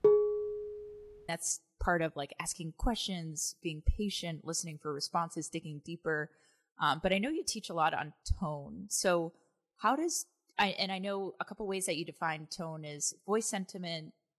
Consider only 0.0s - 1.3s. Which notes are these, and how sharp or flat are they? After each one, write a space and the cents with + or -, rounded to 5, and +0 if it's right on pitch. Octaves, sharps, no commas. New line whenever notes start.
G#4 +10